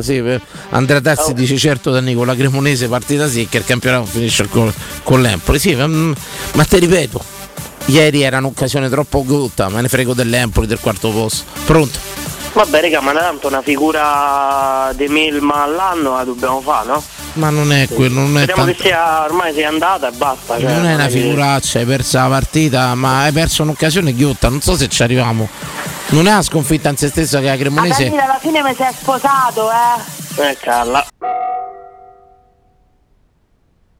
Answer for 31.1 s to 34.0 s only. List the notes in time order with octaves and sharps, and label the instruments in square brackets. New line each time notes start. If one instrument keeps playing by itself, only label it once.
[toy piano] G4 G#4 B4 F5 F#5 D#6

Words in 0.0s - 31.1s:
Sì, per- Andrea Tassi dice certo da Nicola Cremonese partita secca il campionato finisce con, con l'Empoli. Sì, ma, ma te ripeto, ieri era un'occasione troppo gotta, me ne frego dell'Empoli del quarto posto. Pronto? Vabbè raga, ma tanto una figura di Milma all'anno la dobbiamo fare, no? Ma non è quello, non è Speriamo tanto. che sia ormai sei andata e basta. Cioè, Non è una che- figuraccia, hai perso la partita, ma hai perso un'occasione ghiotta, non so se ci arriviamo. Non è una sconfitta in se stessa che la Cremonese. Danilo, alla fine mi sei sposato, eh. Eh calla.